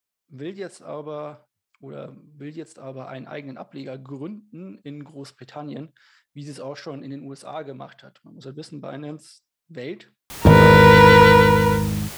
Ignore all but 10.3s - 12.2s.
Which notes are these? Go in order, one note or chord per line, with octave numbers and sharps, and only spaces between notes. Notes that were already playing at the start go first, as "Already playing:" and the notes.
G#1 E2 A#4 B4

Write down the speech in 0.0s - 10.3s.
will jetzt aber oder will jetzt aber einen eigenen Ableger gründen in Großbritannien, wie sie es auch schon in den USA gemacht hat. Man muss ja wissen, Binance Welt